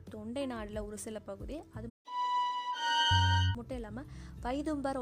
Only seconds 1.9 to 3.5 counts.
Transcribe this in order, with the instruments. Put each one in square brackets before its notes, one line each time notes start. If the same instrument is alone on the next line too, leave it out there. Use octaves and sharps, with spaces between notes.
[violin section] B5
A#5 F#6 G6
[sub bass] F#2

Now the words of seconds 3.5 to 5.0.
மட்டும் இல்லாமல் வைதும்பர்